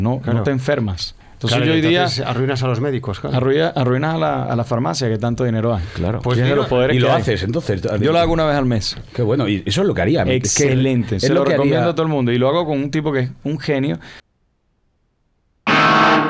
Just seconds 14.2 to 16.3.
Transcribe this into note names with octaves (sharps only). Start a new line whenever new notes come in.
A2 D#3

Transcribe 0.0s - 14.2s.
No, Claro. no te enfermas. Entonces Claro, yo hoy día arruinas a los médicos, claro. arruina, arruinas a la, a la farmacia que tanto dinero hay. Claro. Pues Tienes mira, los poderes y lo hay. haces, entonces. Yo lo hago una vez al mes. Qué bueno, y eso es lo que haría. Excelente. es Se lo, recomiendo haría- a todo el mundo. Y lo hago con un tipo que es un genio.